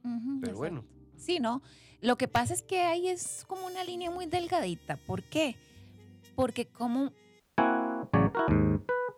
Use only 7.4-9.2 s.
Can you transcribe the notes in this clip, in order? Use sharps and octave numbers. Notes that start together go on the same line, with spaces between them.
A#3 C4 E4 F#4 F#5 G#5
A1 C#3 F#3 C#5 D5
E4 F#4 A#4
D#2 G#2
B4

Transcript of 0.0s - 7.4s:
Pero exacto. bueno. Sí, ¿no? Lo que pasa es que ahí es como una línea muy delgadita. ¿Por qué? Porque como